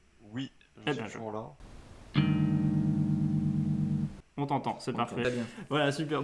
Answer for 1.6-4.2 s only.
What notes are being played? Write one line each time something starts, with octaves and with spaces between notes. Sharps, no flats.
D2 G2 D#3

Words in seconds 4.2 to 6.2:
On t'entend, c'est parfait. Très bien. Voilà super.